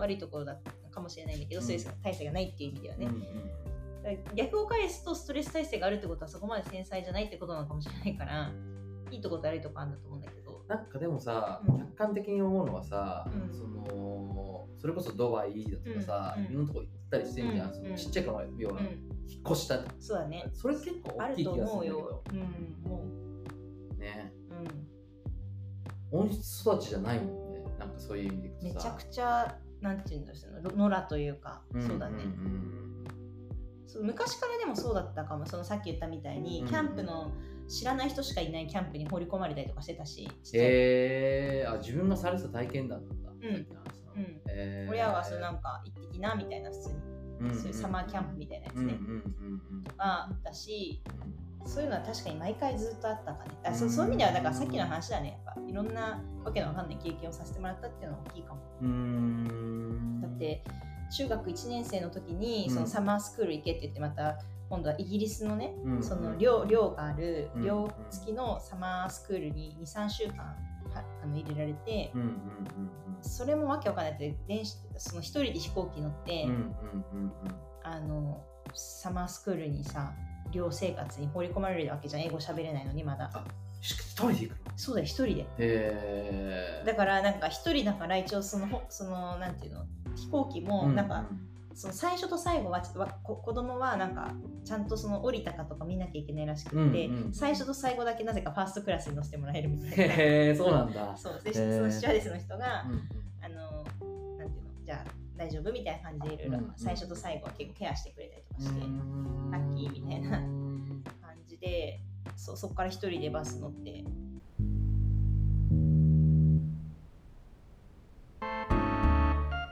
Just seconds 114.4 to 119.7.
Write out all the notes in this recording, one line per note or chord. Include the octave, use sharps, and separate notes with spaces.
G#1
D#2
A3 C5
G#1 A3 C#4 D#4 F4
D2
F5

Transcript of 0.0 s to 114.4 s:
悪いところだかもしれないんだけど、ストレス耐性がないっていう意味ではね、うんうん。逆を返すとストレス耐性があるってことはそこまで繊細じゃないってことなのかもしれないからいいとこと悪いとこあるんだと思うんだけどなんかでもさ、うん。客観的に思うのはさ、うん。そのそれこそドバイだとかさ、うん。いろんなとこ行ったりしてんじゃん、うん。そのちっちゃい頃のような、うん。引っ越した。そうだね。それ結構あると大きい気がす思うるんだけど。よ。うん。もね。う、うん、温室育ちじゃないもんね。なんかそういう意味でいくとさ。めちゃくちゃなんていうんだろうの野良というか、んそうだね、んそう昔からでもそうだったかも。そのさっき言ったみたいに、うんキャンプの知らない人しかいないキャンプに放り込まれたりとかしてたし、えー、あ自分がされてた体験談なんだ、ん。さっきの話の。うん。えー。親がそうなんか行ってきなみたいな普通に、うんそういうサマーキャンプみたいなやつね、うんうんうんとかだしうんそういうのは確かに毎回ずっとあったかね。だからそうそういう意味ではだからさっきの話だね。やっぱいろんなわけのわかんない経験をさせてもらったっていうのは大きいかも。うーん。だって 中学1年生の時にうん。そのサマースクール行けって言ってまた今度はイギリスのね、うん。その寮寮があるうん。寮付きのサマースクールに23週間 はあの入れられてうんうんうんそれもわけわかんない。って電子その一人で飛行機乗って、うんうんうんうん。あのサマースクールにさ寮生活に放り込まれるわけじゃん。英語喋れないのにまだ。し一人で行くの？そうだよ一人で。だからなんか一人だから一応そのほそのなんていうの？飛行機もなんか、その最初と最後は子供はなんかちゃんとその降りたかとか見なきゃいけないらしくって、うんうん。最初と最後だけなぜかファーストクラスに乗せてもらえるみたいな。へえそうなんだ。そう。でそのスチュワーデスの人が、うんあのなんていうのじゃあ大丈夫みたいな感じでいろいろうん最初と最後は結構ケアしてくれたりとかして、うん。ラッキーみたいなうん感じでそうそこから一人でバス乗って、